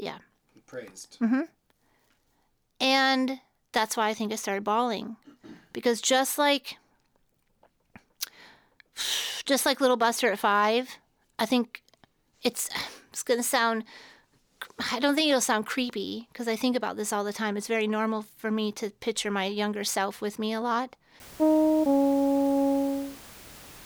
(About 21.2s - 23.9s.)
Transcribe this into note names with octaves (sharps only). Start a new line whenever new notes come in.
D#4
C#4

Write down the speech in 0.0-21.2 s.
Yeah. Praised. Mm-hmm. And that's why I think I started bawling. Because just like just like little Buster at five, I think it's it's gonna sound I don't think it'll sound creepy because I think about this all the time. It's very normal for me to picture my younger self with me a lot.